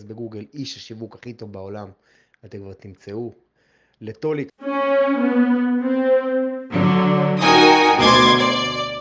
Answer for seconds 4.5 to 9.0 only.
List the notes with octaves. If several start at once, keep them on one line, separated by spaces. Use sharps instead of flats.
C#4
B3
C4
D3 F#3
D#4 F#4 A#4 G5 G#5 D#6
D2 B2 C6 D6 G#6 A6
D5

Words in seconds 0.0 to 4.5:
בגוגל איש השיווק הכי טוב בעולם, אתם כבר תמצאו. לטוליק,